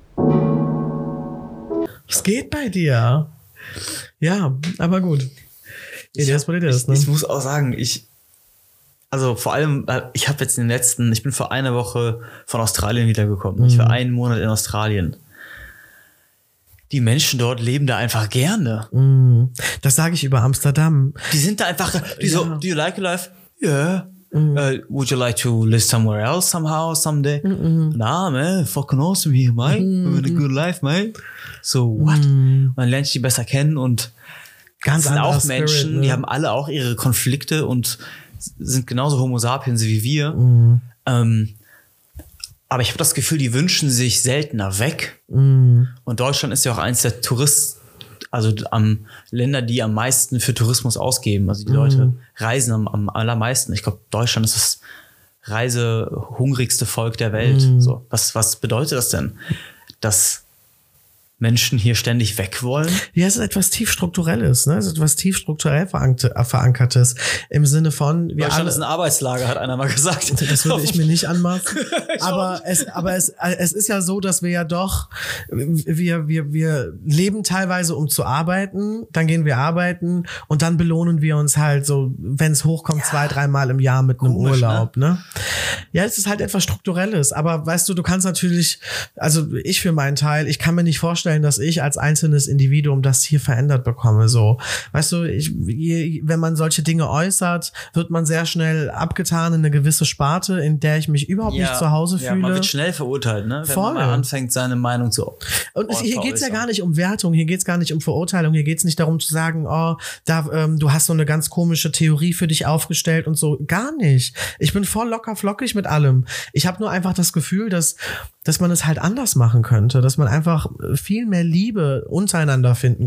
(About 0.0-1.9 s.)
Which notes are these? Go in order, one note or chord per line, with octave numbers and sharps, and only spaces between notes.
F#1 E2 D#3 F#3 A3
E4 G#4